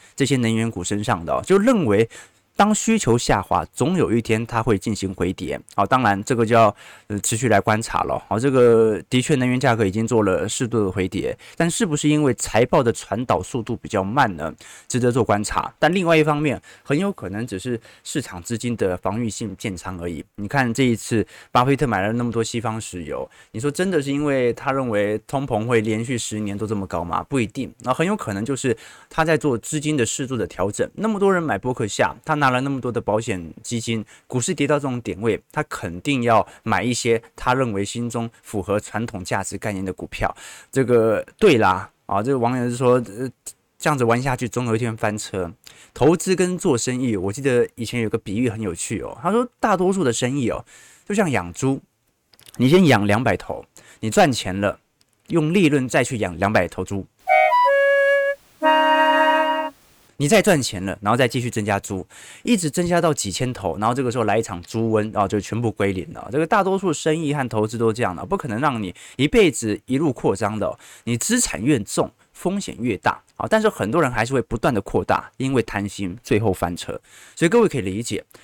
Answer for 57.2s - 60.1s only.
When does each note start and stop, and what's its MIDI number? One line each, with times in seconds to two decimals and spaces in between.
57.27 57.49 75
57.27 57.49 77
57.27 57.49 78
57.49 57.65 83
57.66 58.29 73
58.62 59.66 61
58.62 59.66 63
58.62 59.66 82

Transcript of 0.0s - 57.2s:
这些能源股身上的，就认为。当需求下滑，总有一天它会进行回跌。好，当然这个就要呃持续来观察了。好，这个的确能源价格已经做了适度的回跌，但是不是因为财报的传导速度比较慢呢？值得做观察。但另外一方面，很有可能只是市场资金的防御性建仓而已。你看这一次，巴菲特买了那么多西方石油，你说真的是因为他认为通膨会连续十年都这么高吗？不一定。那很有可能就是他在做资金的适度的调整。那么多人买波克夏，他拿了那么多的保险基金，股市跌到这种点位，他肯定要买一些他认为心中符合传统价值概念的股票。这个对啦，啊，这个网友是说，呃，这样子玩下去，总有一天翻车。投资跟做生意，我记得以前有个比喻很有趣哦，他说大多数的生意哦，就像养猪，你先养两百头，你赚钱了，用利润再去养两百头猪。